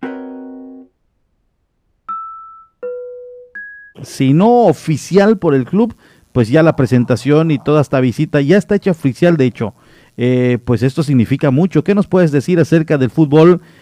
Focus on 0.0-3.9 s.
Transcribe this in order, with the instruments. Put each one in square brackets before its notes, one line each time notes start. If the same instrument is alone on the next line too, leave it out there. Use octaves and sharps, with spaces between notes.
[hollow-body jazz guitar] C4 F#4 A#4 B4 C#5 D#5
[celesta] E6
B4
G#6